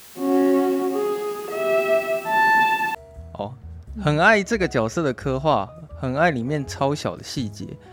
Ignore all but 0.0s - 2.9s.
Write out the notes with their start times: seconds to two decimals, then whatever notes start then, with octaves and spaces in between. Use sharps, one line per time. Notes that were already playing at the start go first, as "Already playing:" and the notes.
0.19 C#4 F#4
0.93 G#4
1.51 G4 E5
2.28 A5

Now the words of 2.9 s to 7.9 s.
哦，很爱这个角色的刻画，很爱里面超小的细节，